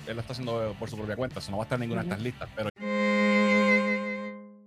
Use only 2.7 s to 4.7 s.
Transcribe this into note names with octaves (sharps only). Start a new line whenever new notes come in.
G#3 C5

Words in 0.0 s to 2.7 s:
él está haciendo por su propia cuenta, eso no va a estar en ninguna de estas listas, pero